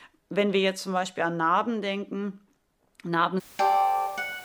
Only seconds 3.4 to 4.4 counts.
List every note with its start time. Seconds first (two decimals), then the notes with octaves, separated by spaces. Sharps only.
3.59 G4 A4 C5 D5
4.18 F#5